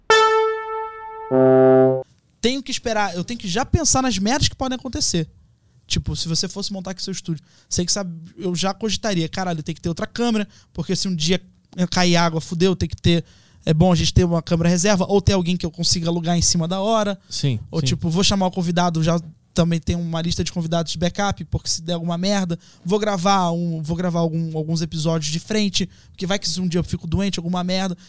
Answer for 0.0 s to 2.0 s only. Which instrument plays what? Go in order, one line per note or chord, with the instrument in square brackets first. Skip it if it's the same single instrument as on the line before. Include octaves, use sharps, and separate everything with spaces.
[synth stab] A4
[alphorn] C3